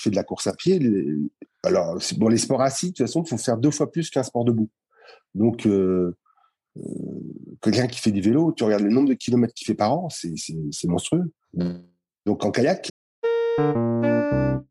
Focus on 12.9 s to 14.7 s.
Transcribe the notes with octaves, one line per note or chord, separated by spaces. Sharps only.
A#4
D3
A#2
D4
C2